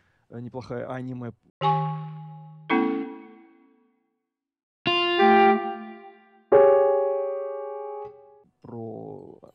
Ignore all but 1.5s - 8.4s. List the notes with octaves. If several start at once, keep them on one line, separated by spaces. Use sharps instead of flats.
D#3 G4 G#5 C#6
A3 B3 C#4 E4 A4
F4
A3 G4 G5
G4 G#4 C#5